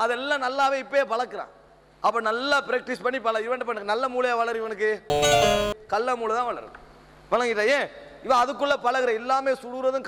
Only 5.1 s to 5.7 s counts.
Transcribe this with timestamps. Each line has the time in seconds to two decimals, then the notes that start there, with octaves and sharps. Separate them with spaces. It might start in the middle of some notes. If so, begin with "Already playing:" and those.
Already playing: D3
5.22 D4 F#5
5.32 F5
5.42 G#3